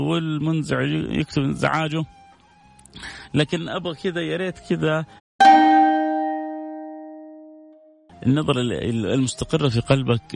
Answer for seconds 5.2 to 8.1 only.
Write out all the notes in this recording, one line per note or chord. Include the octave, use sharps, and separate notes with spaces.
D#4 G5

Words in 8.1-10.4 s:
النظرة المستقرة في قلبك